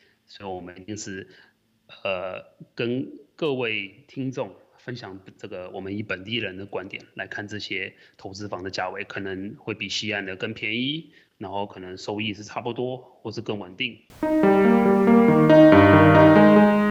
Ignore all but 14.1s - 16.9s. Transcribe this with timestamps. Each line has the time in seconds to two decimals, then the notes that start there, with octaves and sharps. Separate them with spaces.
14.23 D#4
14.43 G3
14.65 A#3
14.85 G3
15.07 A#3
15.28 D#3
15.49 D#4
15.72 G2
15.93 D#3
16.15 D#4
16.36 G#3
16.56 G#3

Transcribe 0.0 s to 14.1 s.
所以我们一定是呃跟各位听众。分享这个，我们以本地人的观点来看这些投资房的价位，可能会比西岸的更便宜，然后可能收益是差不多，或是更稳定。